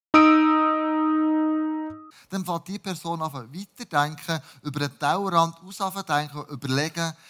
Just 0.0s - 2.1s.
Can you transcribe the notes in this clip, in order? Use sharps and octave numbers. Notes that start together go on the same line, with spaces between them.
D#4 D#6 E6 D7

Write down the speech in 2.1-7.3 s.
Dann fängt die Person an weiterdenken, über den Tellerrand denken, überlegen,